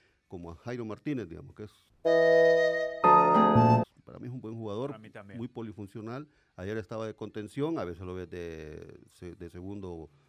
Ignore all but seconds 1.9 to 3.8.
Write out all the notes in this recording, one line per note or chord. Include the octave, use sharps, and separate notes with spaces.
E3 D#5
D2 F3 F4 A5 A#5 D#6
A3 C4 G#4
A#2 A5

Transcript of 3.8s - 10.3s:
para mí es un buen jugador, muy polifuncional. Ayer estaba de contención, a veces lo ves de, de segundo